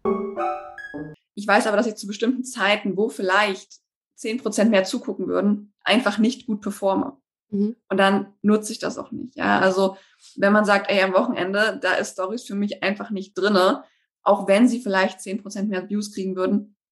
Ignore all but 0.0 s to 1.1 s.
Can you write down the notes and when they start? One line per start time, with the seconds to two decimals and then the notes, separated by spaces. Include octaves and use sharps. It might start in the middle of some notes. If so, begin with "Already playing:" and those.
0.05 G3 A3 G4 G#4 C#6
0.36 F4 D5 F#5 G5 D#6 E6
0.78 G#6
0.94 D3 D#3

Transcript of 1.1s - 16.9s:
Ich weiß aber, dass ich zu bestimmten Zeiten, wo vielleicht zehn Prozent mehr zugucken würden, einfach nicht gut performe. Mhm. Und dann nutze ich das auch nicht. Ja, also wenn man sagt, ey, am Wochenende, da ist Stories für mich einfach nicht drinne, auch wenn sie vielleicht zehn Prozent mehr Views kriegen würden,